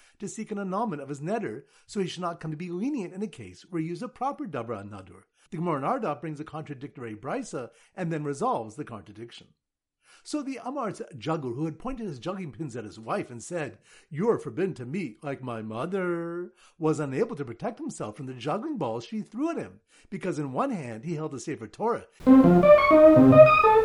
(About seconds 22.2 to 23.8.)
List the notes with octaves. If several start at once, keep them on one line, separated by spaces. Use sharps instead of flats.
C4
F3
D5
C#6
D#4
C3
D#5
D#6
A4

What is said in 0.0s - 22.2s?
to seek an annulment of his nether, so he should not come to be lenient in a case where he used a proper davar nadur. The Gemara in Ardaf brings a contradictory brisa and then resolves the contradiction. So the Amar's juggler, who had pointed his juggling pins at his wife and said, You are forbidden to me, like my mother, was unable to protect himself from the juggling balls she threw at him, because in one hand he held a Sefer Torah,